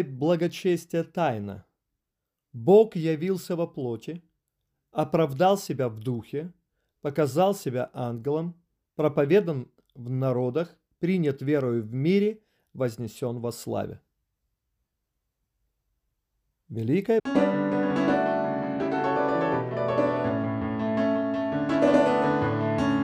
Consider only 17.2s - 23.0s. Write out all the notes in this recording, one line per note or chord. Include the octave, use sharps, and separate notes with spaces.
C#4
G3 B3 D4
D3
D3 B3
C#4
D3
C#4 E4
A3 D4 F#4
A3
C#3
C#3
C#3 E4 G4
F#4 A4
C#3
A4 C#5
C#3 B4 D5
B4 D5
E3
A4 C#5
B2 G4 B4
A3
B4 D5
A3 A4 C#5
B3 D4
A3
B3
A2 C#4
A2
A2
A3
A3 C#4
A3
A3
D3
A3 C#4 E4
B3 D4
A3
B3 D4
A3 B3
D3 B3
A2
A3
A2 C#4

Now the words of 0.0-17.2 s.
благочестие тайна, Бог явился во плоти, оправдал себя в духе, показал себя ангелом, проповедан в народах, принят верою в мире, вознесен во славе. Великое